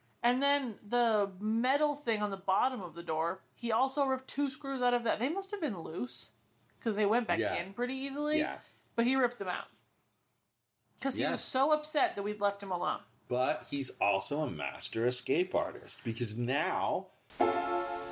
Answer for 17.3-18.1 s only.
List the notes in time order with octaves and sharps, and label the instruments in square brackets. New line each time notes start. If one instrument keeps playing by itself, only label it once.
[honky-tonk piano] C#4 F4 A4